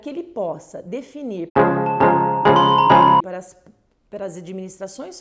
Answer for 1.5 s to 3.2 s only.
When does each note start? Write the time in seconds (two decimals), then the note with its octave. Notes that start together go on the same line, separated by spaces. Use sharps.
1.56 C#3 F3 G#3 A5
1.86 A5
2.00 C#3 F3 G#3 A#5
2.45 C#3 F3 G#3 B5
2.56 C6
2.78 A#5
2.90 C#3 F3 G#3 B5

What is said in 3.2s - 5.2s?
para as, para as administrações